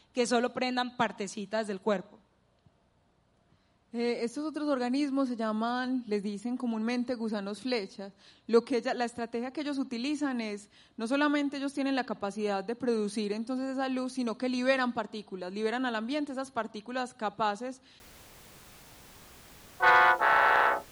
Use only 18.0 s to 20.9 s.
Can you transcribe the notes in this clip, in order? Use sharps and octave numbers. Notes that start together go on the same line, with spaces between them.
F3 F#4 B4
B1 E2 C#3 A4